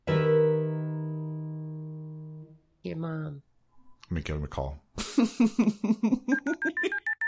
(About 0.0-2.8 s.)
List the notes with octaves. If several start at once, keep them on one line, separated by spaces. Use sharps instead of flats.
D#3 E4 G4 A#4 B4 E5